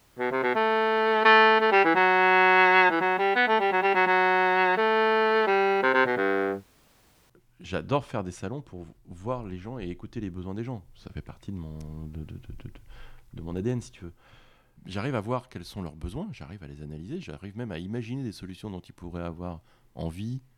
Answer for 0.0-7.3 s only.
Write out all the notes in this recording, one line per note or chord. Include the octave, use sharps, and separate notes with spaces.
B2
C3
B2
A3
A3
A3
G3
E3
F#3
E3
F#3
G3
B3
A3
G3
F#3
G3
F#3
F#3
A3
G3
C3
C3
B2
G2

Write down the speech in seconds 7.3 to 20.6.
J'adore faire des salons pour voir les gens et écouter les besoins des gens. Ça fait partie de mon, de mon ADN, si tu veux. J'arrive à voir quels sont leurs besoins, j'arrive à les analyser, j'arrive même à imaginer des solutions dont ils pourraient avoir envie,